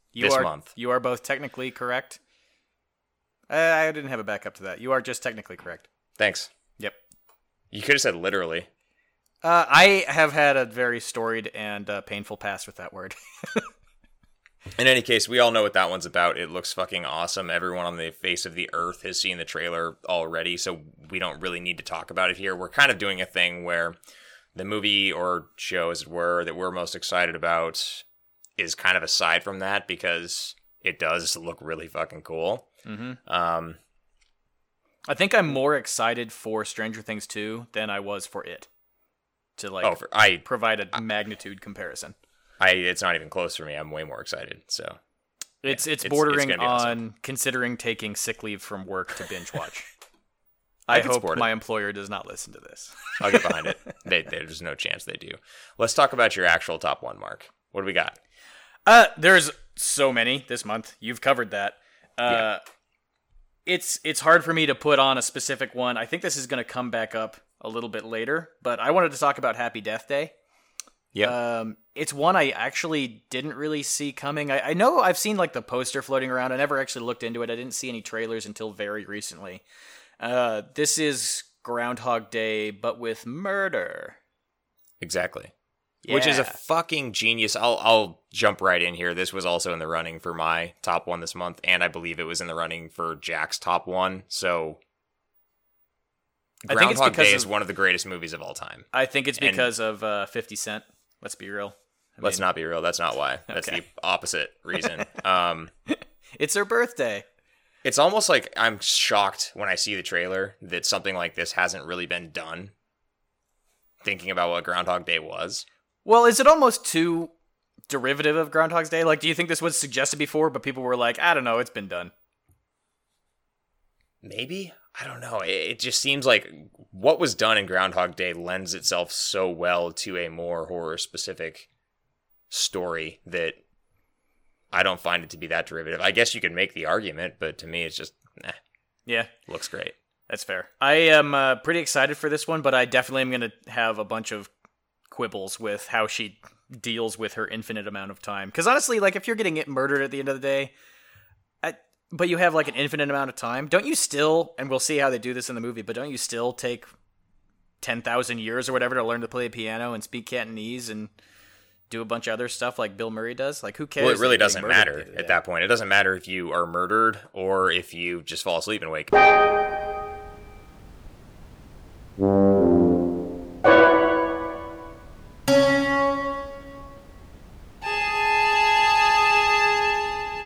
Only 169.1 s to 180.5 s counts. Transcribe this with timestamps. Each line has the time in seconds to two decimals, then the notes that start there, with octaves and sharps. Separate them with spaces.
169.13 G#4 D#5 G5
172.20 G2
172.58 F2
173.64 E4 B4 C#5 D5 F#5
175.48 C#4
177.83 G#4 A5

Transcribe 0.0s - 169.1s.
You This are, month. You are both technically correct. Uh, I didn't have a backup to that. You are just technically correct. Thanks. Yep. You could have said literally. Uh, I have had a very storied and uh, painful past with that word. In any case, we all know what that one's about. It looks fucking awesome. Everyone on the face of the earth has seen the trailer already, so we don't really need to talk about it here. We're kind of doing a thing where the movie or show, as it were, that we're most excited about is kind of aside from that because it does look really fucking cool. hmm Um, I think I'm more excited for Stranger Things 2 than I was for it. To like oh, for, I, provide a magnitude comparison. I, it's not even close for me. I'm way more excited. So It's it's it's- it's bordering gonna on awesome. considering taking sick leave from work to binge watch. I I, hope support it. my employer does not listen to this. I'll get behind it. They, there's no chance they do. Let's talk about your actual top one, Mark. What do we got? Uh, there's so many this month. You've covered that. Uh, it's it's hard for me to put on a specific one. I think this is going to come back up a little bit later, but I wanted to talk about Happy Death Day. Yep. Um, it's one I actually didn't really see coming. I, I know I've seen like the poster floating around. I never actually looked into it. I didn't see any trailers until very recently. Uh, this is Groundhog Day, but with murder. Exactly. Which is a fucking genius. I'll I'll jump right in here. This was also in the running for my top one this month, and I believe it was in the running for Jack's top one. So I think it's Groundhog Day is one of the greatest movies of all time. I think it's And- because of uh, Fifty Cent. Let's be real. I Let's mean, not be real. That's not why. That's Okay. the opposite reason. um, It's her birthday. it's almost like I'm shocked when I see the trailer that something like this hasn't really been done. Thinking about what Groundhog Day was. Well, is it almost too derivative of Groundhog's Day? Like, do you think this was suggested before, but people were like, I don't know, it's been done. Maybe I don't know. It, it just seems like what was done in Groundhog Day lends itself so well to a more horror specific story that I don't find it to be that derivative. I guess you could make the argument, but to me, it's just eh, Yeah, looks great. that's fair. I am uh, pretty excited for this one, but I definitely am going to have a bunch of quibbles with how she deals with her infinite amount of time. Because honestly, like, if you're getting it murdered at the end of the day, but you have like an infinite amount of time, don't you still, and we'll see how they do this in the movie, but don't you still take 10,000 years or whatever to learn to play piano and speak Cantonese and do a bunch of other stuff like Bill Murray does? Like, who cares? Well, it really doesn't matter the end of the at day? that point. It doesn't matter if you are murdered or if you just fall asleep and wake